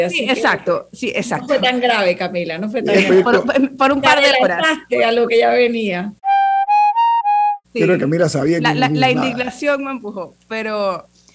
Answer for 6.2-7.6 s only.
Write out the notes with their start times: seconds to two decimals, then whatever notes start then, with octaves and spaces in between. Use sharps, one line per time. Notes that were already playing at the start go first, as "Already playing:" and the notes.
6.25 G5
6.68 G#5
6.95 A#5
7.24 G#5